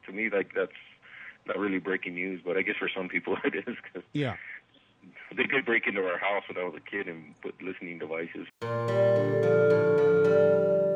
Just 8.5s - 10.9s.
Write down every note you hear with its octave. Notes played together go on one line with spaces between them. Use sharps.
A#2
G3
D3
F3
A2
F3
G3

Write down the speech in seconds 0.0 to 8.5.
To me, like that's not really breaking news, but I guess for some people it is because Yeah, they did break into our house when I was a kid and put listening devices